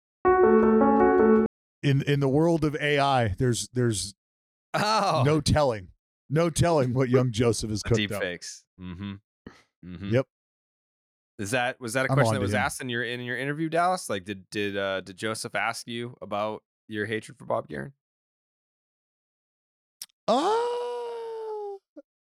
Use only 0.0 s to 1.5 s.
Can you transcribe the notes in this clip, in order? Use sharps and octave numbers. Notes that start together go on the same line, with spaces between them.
F#4
A3
A3
C#4
F#4
A3